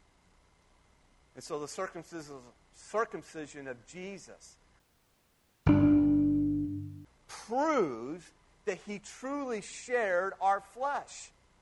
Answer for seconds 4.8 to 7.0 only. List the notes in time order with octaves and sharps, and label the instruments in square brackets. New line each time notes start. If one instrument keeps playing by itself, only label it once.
[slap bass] G1 D4